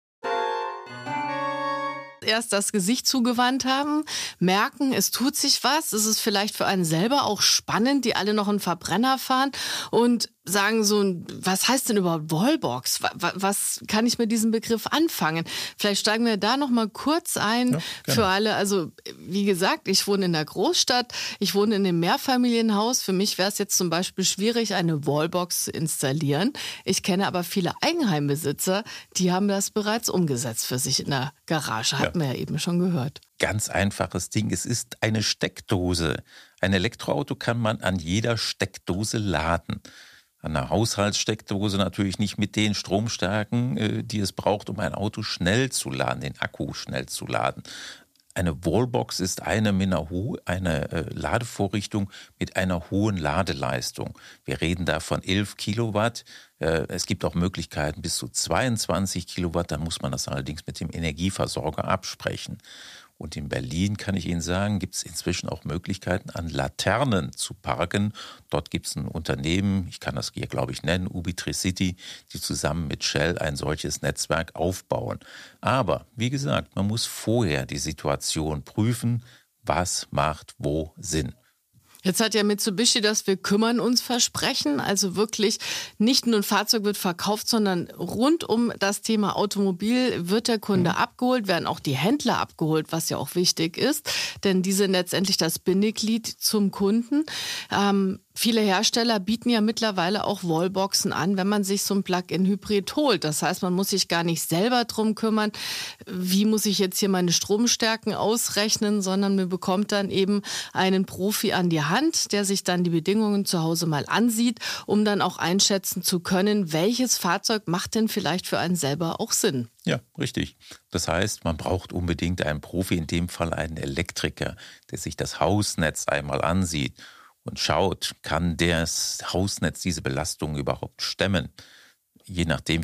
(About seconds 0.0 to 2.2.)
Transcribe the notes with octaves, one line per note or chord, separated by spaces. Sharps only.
F#4 G#4 A#4 C5 F5 A5
B2 C5 F#6
C#3 D4 G5
C#5 A#5 C#6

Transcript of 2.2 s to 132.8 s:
erst das Gesicht zugewandt haben, merken, es tut sich was, es ist vielleicht für einen selber auch spannend, die alle noch einen Verbrenner fahren und sagen so, was heißt denn überhaupt Wallbox? Was kann ich mit diesem Begriff anfangen? Vielleicht steigen wir da noch mal kurz ein ja, für alle. Also wie gesagt, ich wohne in der Großstadt, ich wohne in einem Mehrfamilienhaus. Für mich wäre es jetzt zum Beispiel schwierig, eine Wallbox zu installieren. Ich kenne aber viele Eigenheimbesitzer, die haben das bereits umgesetzt für sich in der Garage. Hat ja. wir ja eben schon gehört. Ganz einfaches Ding. Es ist eine Steckdose. Ein Elektroauto kann man an jeder Steckdose laden. An einer Haushaltssteckdose natürlich nicht mit den Stromstärken, äh, die es braucht, um ein Auto schnell zu laden, den Akku schnell zu laden. Eine Wallbox ist eine, eine äh, Ladevorrichtung mit einer hohen Ladeleistung. Wir reden da von 11 Kilowatt. Äh, es gibt auch Möglichkeiten bis zu 22 Kilowatt. Dann muss man das allerdings mit dem Energieversorger absprechen. Und in Berlin kann ich Ihnen sagen, gibt es inzwischen auch Möglichkeiten, an Laternen zu parken. Dort gibt es ein Unternehmen, ich kann das hier, glaube ich, nennen, Ubitricity, die zusammen mit Shell ein solches Netzwerk aufbauen. Aber, wie gesagt, man muss vorher die Situation prüfen, was macht wo Sinn. Jetzt hat ja Mitsubishi das Wir kümmern uns Versprechen. Also wirklich nicht nur ein Fahrzeug wird verkauft, sondern rund um das Thema Automobil wird der Kunde mhm. abgeholt, werden auch die Händler abgeholt, was ja auch wichtig ist. Denn die sind letztendlich das Bindeglied zum Kunden. Ähm, Viele Hersteller bieten ja mittlerweile auch Wallboxen an, wenn man sich so ein Plug-in-Hybrid holt. Das heißt, man muss sich gar nicht selber drum kümmern, wie muss ich jetzt hier meine Stromstärken ausrechnen, sondern man bekommt dann eben einen Profi an die Hand, der sich dann die Bedingungen zu Hause mal ansieht, um dann auch einschätzen zu können, welches Fahrzeug macht denn vielleicht für einen selber auch Sinn. Ja, richtig. Das heißt, man braucht unbedingt einen Profi, in dem Fall einen Elektriker, der sich das Hausnetz einmal ansieht und schaut, kann das Hausnetz diese Belastung überhaupt stemmen? Je nachdem,